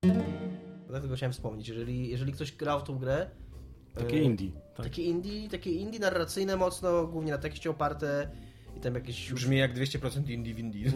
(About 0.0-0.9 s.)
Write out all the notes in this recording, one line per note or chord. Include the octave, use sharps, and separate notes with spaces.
F#3
A3
A#3
D4
D#3